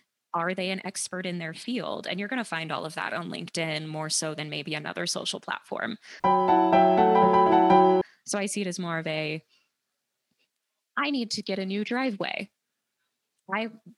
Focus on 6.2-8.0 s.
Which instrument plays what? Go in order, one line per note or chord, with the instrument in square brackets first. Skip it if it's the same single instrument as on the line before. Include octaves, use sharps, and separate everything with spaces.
[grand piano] F#3 G5 B5
E4 F#5 A5
F#3 E5 G5
A3 F#5 A5
G5 B5
F#3
G5 B5
E4
F#5 A5
F#3 G5 B5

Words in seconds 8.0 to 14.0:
So I see it as more of a I need to get a new driveway. I